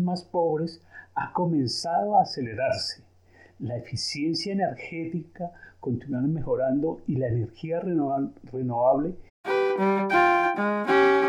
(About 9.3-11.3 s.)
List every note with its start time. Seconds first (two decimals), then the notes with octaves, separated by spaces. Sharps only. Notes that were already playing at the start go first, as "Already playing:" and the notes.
9.45 G4 B4
9.78 G3
10.10 F4 G5
10.56 G#3
10.86 C#4 G4